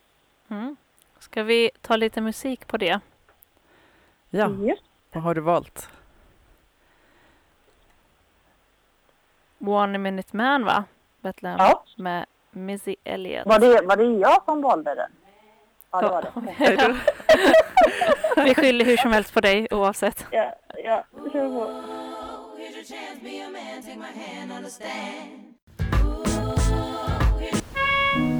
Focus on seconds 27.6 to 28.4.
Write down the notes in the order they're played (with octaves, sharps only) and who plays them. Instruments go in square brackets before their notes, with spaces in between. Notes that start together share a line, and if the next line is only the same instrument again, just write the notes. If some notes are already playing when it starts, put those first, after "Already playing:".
[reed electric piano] D#2 [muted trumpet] C#5
[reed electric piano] D#3 B3 D#4